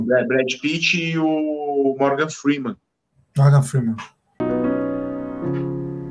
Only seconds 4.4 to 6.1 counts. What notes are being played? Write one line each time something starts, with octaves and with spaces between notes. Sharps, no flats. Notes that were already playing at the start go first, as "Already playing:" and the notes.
Already playing: B2 F#3 D#4 F4
B3
C#4
C#3 F3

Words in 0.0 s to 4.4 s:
Brad Pitt e o Morgan Freeman. Morgan Freeman.